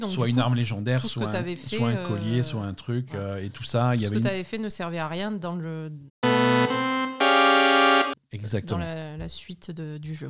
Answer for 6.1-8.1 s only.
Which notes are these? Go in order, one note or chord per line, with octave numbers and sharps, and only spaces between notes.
B2 A3 B3
C4
C#4 G4 G#4 D5 F5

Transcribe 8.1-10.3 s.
Exactement. la, la suite de- du jeu.